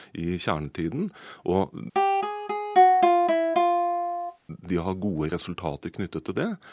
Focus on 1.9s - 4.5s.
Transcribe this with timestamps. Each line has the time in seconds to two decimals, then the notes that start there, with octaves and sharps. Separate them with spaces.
1.96 G4
2.23 G#4
2.49 G#4
2.76 F#4
3.02 F4
3.28 E4
3.56 F4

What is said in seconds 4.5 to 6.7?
de har gode resultater knyttet til det.